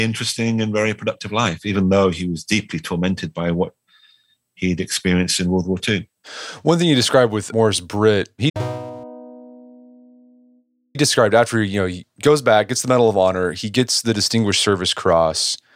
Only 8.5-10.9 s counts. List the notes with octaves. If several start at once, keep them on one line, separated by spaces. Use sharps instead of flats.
G#2 B2 B3 D#4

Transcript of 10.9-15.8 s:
described after you know he goes back, gets the Medal of Honor, he gets the Distinguished Service Cross